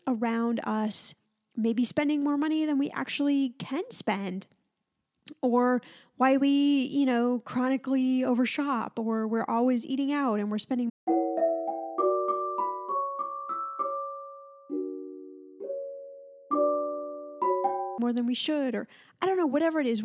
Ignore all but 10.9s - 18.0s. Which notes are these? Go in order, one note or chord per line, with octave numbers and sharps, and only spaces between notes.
E4 A#4 C#5 F#5
E5
G5
F#4 A#4 D5 D6
D6
B5
G4 C#5 C#6
D6
E6
G4 C#5 D6
D4 F#4 A#4
G4 A#4 C#5
D4 F#4 B4 D5 D6
F#4 C#5 B5
G5